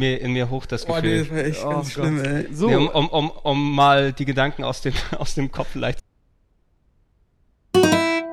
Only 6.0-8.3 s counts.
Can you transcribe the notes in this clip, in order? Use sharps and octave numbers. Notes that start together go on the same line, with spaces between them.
F#4
D#4
E4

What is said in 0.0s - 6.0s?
mir, in mir hoch das Gefühl. nee, das war echt Oh ganz Gott. schlimm, ey. So, Nee, um, um, um, um mal die Gedanken aus dem, aus dem Kopf vielleicht